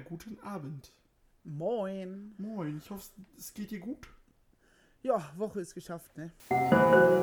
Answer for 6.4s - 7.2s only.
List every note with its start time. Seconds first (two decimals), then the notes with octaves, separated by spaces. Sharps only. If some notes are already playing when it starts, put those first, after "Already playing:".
6.51 C3 F#5
6.72 E3 C5
6.93 F#3 C5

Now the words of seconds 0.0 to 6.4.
Guten Abend. Moin. Moin, ich hoffe, es geht dir gut. Ja, Woche ist geschafft, ne?